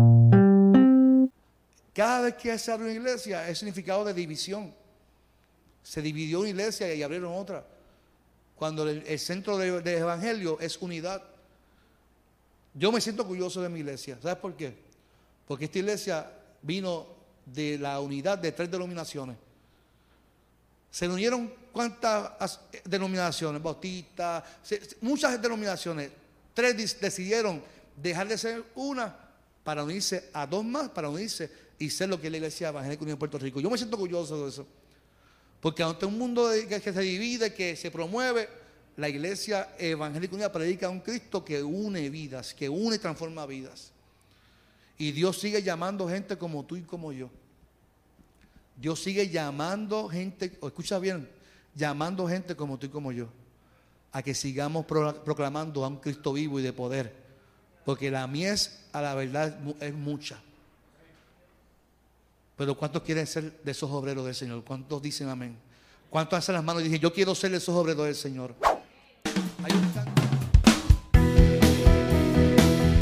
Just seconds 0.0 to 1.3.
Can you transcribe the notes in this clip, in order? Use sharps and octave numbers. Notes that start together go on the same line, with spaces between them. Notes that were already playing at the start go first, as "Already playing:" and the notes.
Already playing: A#2
G3
C4